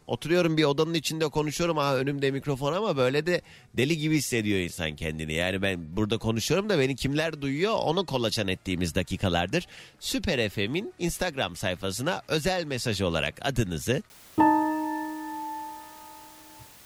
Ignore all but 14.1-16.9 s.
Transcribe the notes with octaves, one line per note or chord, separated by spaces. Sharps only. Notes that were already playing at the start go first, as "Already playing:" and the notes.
D#4 A5